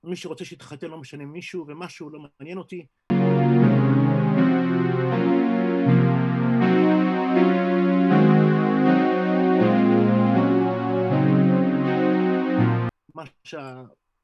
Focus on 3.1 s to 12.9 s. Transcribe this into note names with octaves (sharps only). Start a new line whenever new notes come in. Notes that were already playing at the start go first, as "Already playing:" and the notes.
Already playing: C#3 F#3 A#3 F4
C3 D#3 G#3 C#4
C3 F3 C4 F#4
F#3 A#3 C#4 F4
C3 F3 A#3
F#3 C4 D#4 F#4
F#3 C#4 F4
D#3 G#3 C4 F#4
F#3 C4 D#4 F#4
A#2 G#3 C4 F4
A#2 F#3 C#4 F#4
C#3 F#3 C4 D#4
F#3 C4 D#4 F#4
A#2 F3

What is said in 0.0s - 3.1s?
מי שרוצה שיתחתן, לא משנה מישהו, ומשהו לא מעניין אותי.